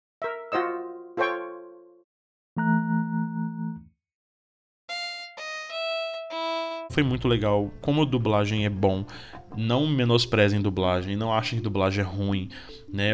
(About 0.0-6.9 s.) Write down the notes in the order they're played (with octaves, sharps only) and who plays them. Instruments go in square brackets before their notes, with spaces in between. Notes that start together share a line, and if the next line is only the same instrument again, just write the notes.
[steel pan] A#4 E5
F4 F#4 C5 D#5 E6
F4 A4 C5 C#5 G5 C#6
[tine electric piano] E3 A3 A#5 F#6
[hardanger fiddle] F5
D#5
E5
E4